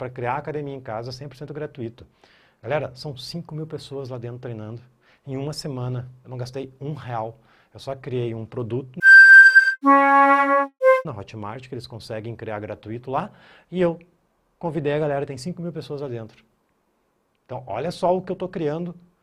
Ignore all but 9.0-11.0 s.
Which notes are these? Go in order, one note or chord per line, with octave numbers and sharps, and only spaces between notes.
G6
C#4
C5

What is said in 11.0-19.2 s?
na Hotmart que eles conseguem criar gratuito lá e eu convidei a galera, tem 5 mil pessoas lá dentro. Então, olha só o que eu estou criando,